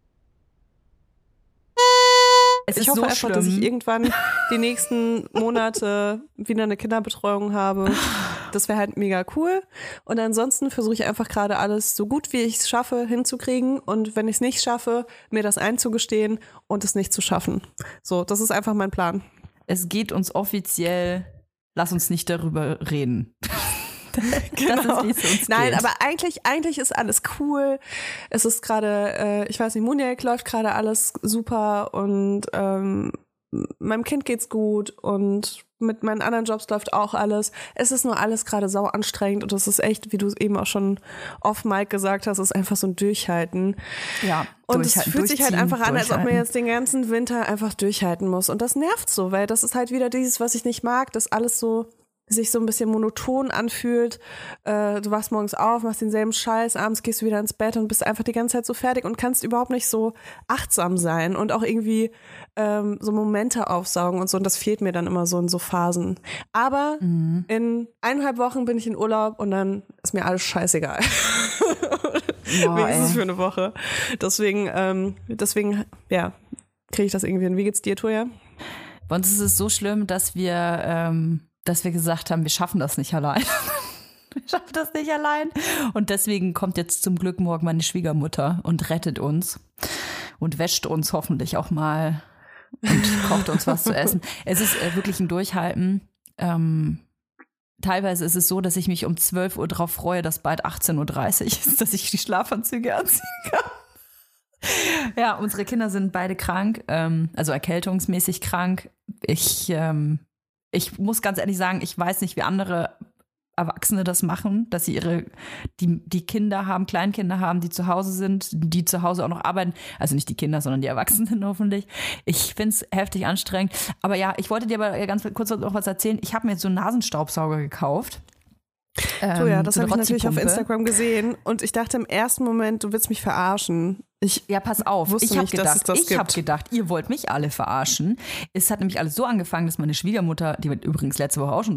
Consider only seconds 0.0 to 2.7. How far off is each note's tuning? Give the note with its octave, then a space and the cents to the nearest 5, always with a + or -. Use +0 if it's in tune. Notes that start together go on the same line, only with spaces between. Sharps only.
B4 +10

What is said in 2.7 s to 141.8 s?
Es ich hoffe so einfach, dass ich schlimm. irgendwann die nächsten Monate wieder eine Kinderbetreuung habe. Das wäre halt mega cool. Und ansonsten versuche ich einfach gerade alles so gut wie ich es schaffe hinzukriegen. Und wenn ich es nicht schaffe, mir das einzugestehen und es nicht zu schaffen. So, das ist einfach mein Plan. Es geht uns offiziell, lass uns nicht darüber reden. Genau. Das ist, Nein, geht. aber eigentlich, eigentlich ist alles cool. Es ist gerade, äh, ich weiß nicht, Muniac läuft gerade alles super und ähm, meinem Kind geht's gut und mit meinen anderen Jobs läuft auch alles. Es ist nur alles gerade sau anstrengend und es ist echt, wie du eben auch schon off Mike gesagt hast, es ist einfach so ein Durchhalten. ja, Und es fühlt sich halt einfach an, als ob man jetzt den ganzen Winter einfach durchhalten muss. Und das nervt so, weil das ist halt wieder dieses, was ich nicht mag, dass alles so sich so ein bisschen monoton anfühlt. Äh, du wachst morgens auf, machst denselben Scheiß, abends gehst du wieder ins Bett und bist einfach die ganze Zeit so fertig und kannst überhaupt nicht so achtsam sein und auch irgendwie ähm, so Momente aufsaugen und so. Und das fehlt mir dann immer so in so Phasen. Aber Mhm. in eineinhalb Wochen bin ich in Urlaub und dann ist mir alles scheißegal. Boah, Wenigstens ey. für eine Woche. Deswegen, ähm, deswegen, ja, kriege ich das irgendwie hin. Wie geht's dir, Toja? Bei uns ist es so schlimm, dass wir, ähm, dass wir gesagt haben, wir schaffen das nicht allein. wir schaffen das nicht allein. Und deswegen kommt jetzt zum Glück morgen meine Schwiegermutter und rettet uns und wäscht uns hoffentlich auch mal und kocht uns was zu essen. Es ist äh, wirklich ein Durchhalten. Ähm, teilweise ist es so, dass ich mich um 12 Uhr drauf freue, dass bald 18.30 Uhr ist, dass ich die Schlafanzüge anziehen kann. Ja, unsere Kinder sind beide krank, ähm, also erkältungsmäßig krank. Ich, ähm, ich muss ganz ehrlich sagen, ich weiß nicht, wie andere Erwachsene das machen, dass sie ihre, die, die Kinder haben, Kleinkinder haben, die zu Hause sind, die zu Hause auch noch arbeiten. Also nicht die Kinder, sondern die Erwachsenen hoffentlich. Ich find's heftig anstrengend. Aber ja, ich wollte dir aber ganz kurz noch was erzählen. Ich habe mir jetzt so einen Nasenstaubsauger gekauft. Ähm, Toja, das so habe ich natürlich auf. Instagram gesehen und ich dachte im ersten Moment, du willst mich verarschen. Ich, Ja, pass auf. Ich habe gedacht, das ich habe gedacht, ihr wollt mich alle verarschen. Es hat nämlich alles so angefangen, dass meine Schwiegermutter, die übrigens letzte Woche auch schon